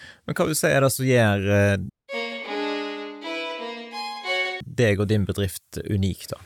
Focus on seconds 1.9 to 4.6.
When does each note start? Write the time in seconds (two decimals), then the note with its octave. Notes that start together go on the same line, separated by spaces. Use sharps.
2.09 A#3 C#5
2.43 G#3 D4
3.21 E4 B4
3.59 A#3
3.91 G#5 C6
4.24 F#4 C#5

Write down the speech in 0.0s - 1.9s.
Men hva vil du si er det som gjør eh,